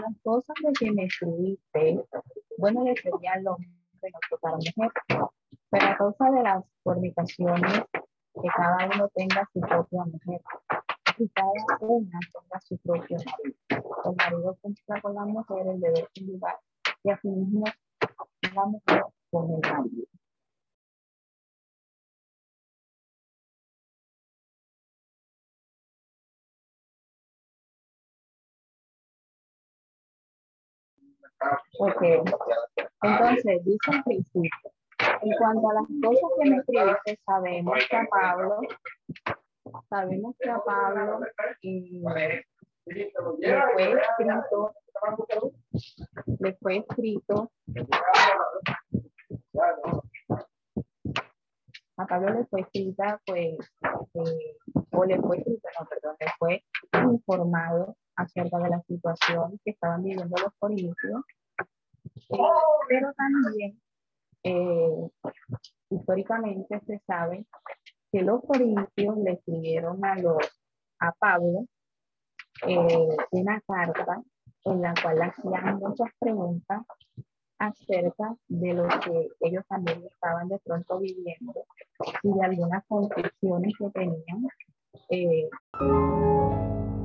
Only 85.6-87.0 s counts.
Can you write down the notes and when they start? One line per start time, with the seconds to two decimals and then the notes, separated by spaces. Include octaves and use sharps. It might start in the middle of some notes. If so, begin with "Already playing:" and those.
85.74 E6
85.80 E2 C#3 G#3 C#4 D#6
85.89 A5
85.94 C6
86.09 E2 C#3 G#3 C#4 A5
86.23 G#5
86.37 G#1 F#2 D#3 C#5
86.51 E5